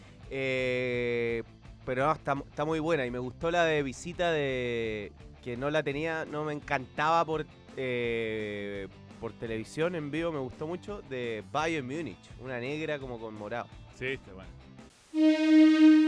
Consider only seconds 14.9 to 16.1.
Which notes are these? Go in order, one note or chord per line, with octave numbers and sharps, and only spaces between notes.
D#4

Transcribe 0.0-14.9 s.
Eh, pero no, está, está muy buena y me gustó la de visita de. que no la tenía, no me encantaba por. eh, por televisión en vivo, me gustó mucho, de Bayern Múnich. Una negra como con morado. Sí, está bueno.